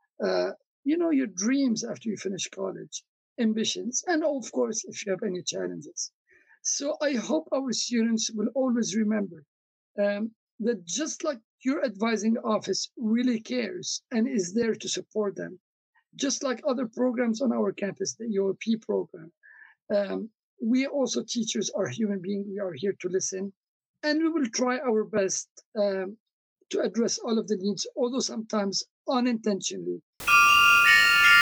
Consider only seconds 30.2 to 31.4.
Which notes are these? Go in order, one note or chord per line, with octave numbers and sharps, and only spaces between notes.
D6 F6 D#7 E7
F7
A6 A#6 C#7 F#7
F#7
F6 C7 C#7 F7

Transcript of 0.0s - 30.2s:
uh, you know, your dreams after you finish college, ambitions, and of course, if you have any challenges. So I hope our students will always remember um, that just like your advising office really cares and is there to support them, just like other programs on our campus, the EOP program, um, we also teachers are human beings. We are here to listen, and we will try our best um, to address all of the needs, although sometimes unintentionally